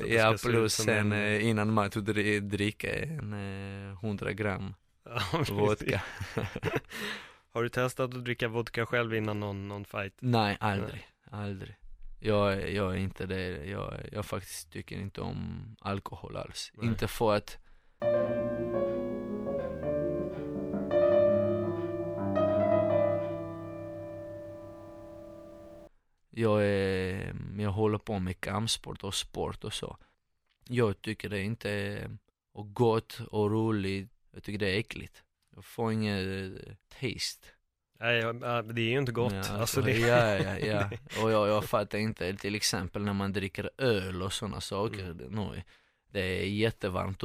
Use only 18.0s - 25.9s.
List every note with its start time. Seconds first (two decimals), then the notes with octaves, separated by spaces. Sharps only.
18.02 A#2 D5
18.14 C5
18.20 B1
18.26 D5
18.38 B1
18.56 F3
18.74 G#3 C#5
18.92 B3
19.10 G#3
19.28 G#3
19.46 D#2 C#5
19.59 C5
19.65 D#2
19.83 D3 D5
20.01 F3
20.19 F#3
20.37 D3
20.55 F#2
20.73 F#2
20.91 F3 D5
21.01 D#5
21.09 G#2 D5
21.27 G#2
21.45 F3
21.63 E3
21.81 E3
22.00 E3
22.17 G2
22.36 E3 D#5
22.48 D#5
22.53 G#2
22.60 E5
22.72 E3 D#5
22.90 E3 D5
23.08 E3
23.26 E3